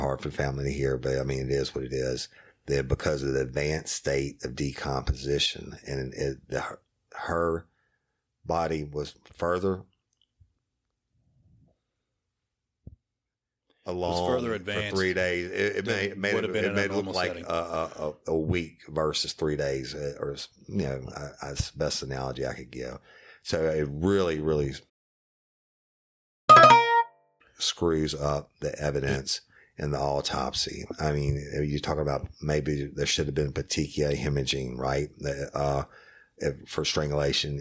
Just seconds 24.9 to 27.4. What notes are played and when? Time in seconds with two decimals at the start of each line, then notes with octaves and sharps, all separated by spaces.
26.49 D#5
26.56 E4
26.63 D#5
26.70 A#4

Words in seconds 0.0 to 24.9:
hard for the family to hear, but I mean, it is what it is. That because of the advanced state of decomposition and it, the, her body was further along further advanced. for three days. It, it made, it made it, it made it look like a, a, a- week versus three days, uh, or you know, that's best analogy I could give. So it really, really